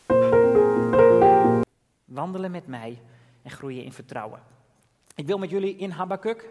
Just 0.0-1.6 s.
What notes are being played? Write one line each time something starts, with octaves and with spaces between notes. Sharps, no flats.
A#2 C5
A#4
C4
G#4
A#2
C5
A#4
F3
G4
A#2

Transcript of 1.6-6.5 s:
Wandelen met mij en groeien in vertrouwen. Ik wil met jullie in Habakkuk.